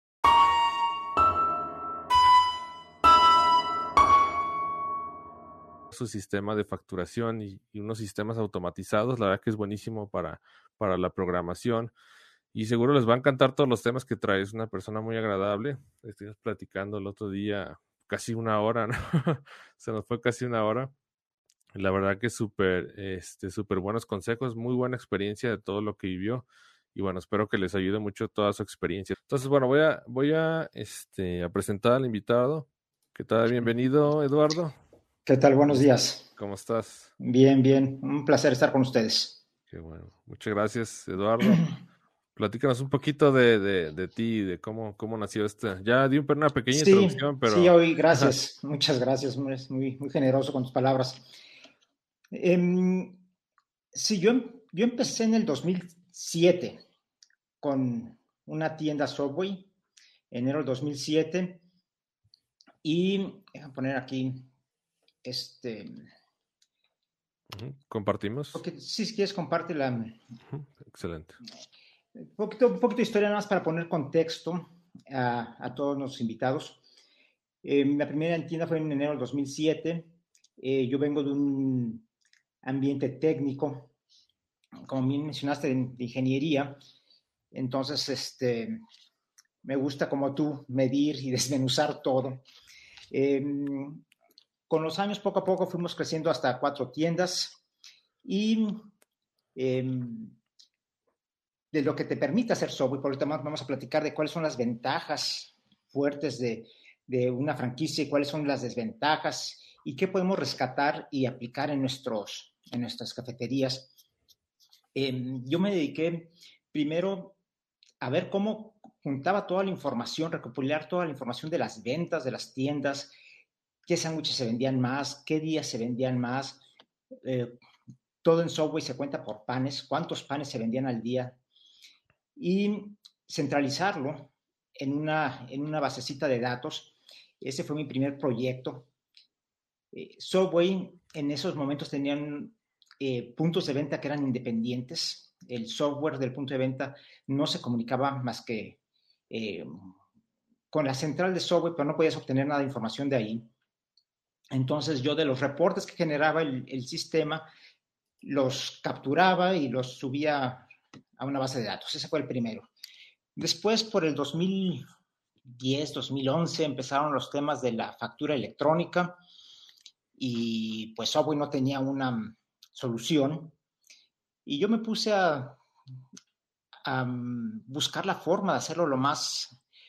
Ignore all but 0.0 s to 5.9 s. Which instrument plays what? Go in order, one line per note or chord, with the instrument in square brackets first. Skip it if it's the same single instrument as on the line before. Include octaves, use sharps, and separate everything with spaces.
[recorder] A#5 [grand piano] C#6
[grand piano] E6
[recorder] B5
[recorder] B5 [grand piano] E6
[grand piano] C#6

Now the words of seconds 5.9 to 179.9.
su sistema de facturación y, unos sistemas automatizados. La verdad que es buenísimo para, para la programación. Y seguro les va a encantar todos los temas que trae. Es una persona muy agradable. Estuvimos platicando el otro día casi una hora, ¿no? Se nos fue casi una hora. La verdad que súper, este, súper buenos consejos, muy buena experiencia de todo lo que vivió y bueno, espero que les ayude mucho toda su experiencia. Entonces, bueno, voy a, voy a, este, a presentar al invitado. ¿Qué tal? Bienvenido, Eduardo. ¿Qué tal? Buenos días. ¿Cómo estás? Bien, bien. Un placer estar con ustedes. Qué bueno. Muchas gracias, Eduardo. Platícanos un poquito de, de, de, ti, de cómo, cómo nació este. Ya di una pequeña introducción, pero. Sí, hoy, gracias. Muchas gracias. Muy, muy generoso con tus palabras. Eh, sí, yo, yo empecé en el 2007 con una tienda Subway, enero del 2007. Y voy poner aquí este. ¿Compartimos? Porque, si quieres, comparte la. Excelente. Un poquito, un poquito de historia nada más para poner contexto a, todos los invitados. Eh, la primera tienda fue en enero del 2007. Eh, yo vengo de un ambiente técnico, como bien mencionaste, de ingeniería. Entonces, este, me gusta como tú medir y desmenuzar todo. Em, con los años, poco a poco, fuimos creciendo hasta cuatro tiendas y em, de lo que te permite hacer software, por último vamos a platicar de cuáles son las ventajas fuertes de, una franquicia y cuáles son las desventajas y qué podemos rescatar y aplicar en, nuestros, en nuestras cafeterías. Em, yo me dediqué primero a ver cómo juntaba toda la información, recopilar toda la información de las ventas de las tiendas, qué sándwiches se vendían más, qué días se vendían más. Eh, todo en Subway se cuenta por panes, cuántos panes se vendían al día. Y centralizarlo en una, en una basecita de datos. Ese fue mi primer proyecto. Eh, Subway en esos momentos tenían eh, puntos de venta que eran independientes, el software del punto de venta no se comunicaba más que eh, con la central de software, pero no podías obtener nada de información de ahí. Entonces yo de los reportes que generaba el, sistema, los capturaba y los subía a una base de datos. Ese fue el primero. Después, por el 2010, 2011, empezaron los temas de la factura electrónica y pues Subway no tenía una solución. Y yo me puse a, mm, buscar la forma de hacerlo lo más